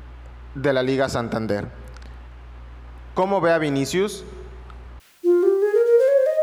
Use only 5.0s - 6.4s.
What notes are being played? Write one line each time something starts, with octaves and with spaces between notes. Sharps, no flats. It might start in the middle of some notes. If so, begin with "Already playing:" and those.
F4
G4
G#4
A#4
A#4
C5
C#5
C5
D#5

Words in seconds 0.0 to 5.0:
de la Liga Santander. ¿Cómo ve a Vinicius?